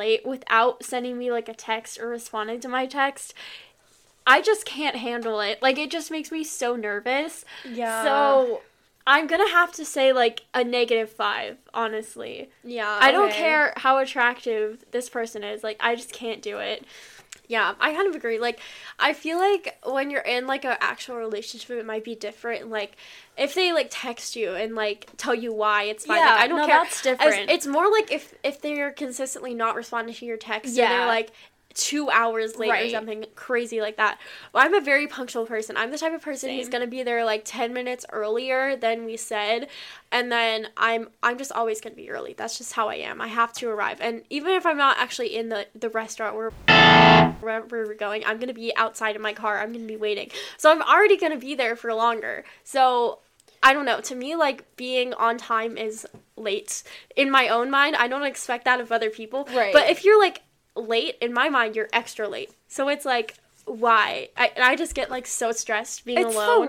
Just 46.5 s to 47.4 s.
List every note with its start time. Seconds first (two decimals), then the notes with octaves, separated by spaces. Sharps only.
46.70 E2 A4